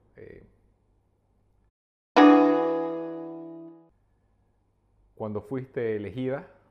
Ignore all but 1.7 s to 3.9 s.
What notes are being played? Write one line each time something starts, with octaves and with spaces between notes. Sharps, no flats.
E3 D4 F#4 G#4